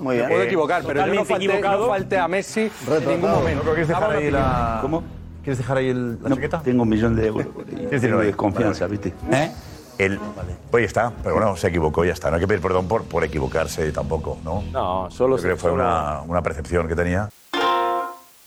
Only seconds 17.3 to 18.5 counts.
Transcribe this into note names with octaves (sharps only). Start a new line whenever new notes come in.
C4 F4 A#4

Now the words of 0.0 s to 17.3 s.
Me puedo equivocar, pero yo no falté, equivocado. no falté a Messi en ningún momento. ¿No quieres dejar ahí la... ¿Cómo? ¿Quieres dejar ahí el- la No, chaqueta? tengo un millón de euros. decir, Tengo no, de confianza, ¿viste? ¿Eh? El, Oye, está, pero bueno, se equivocó, ya está. No hay que pedir perdón por, por equivocarse tampoco, ¿no? No, solo Yo creo que fue solo- una, una percepción que tenía.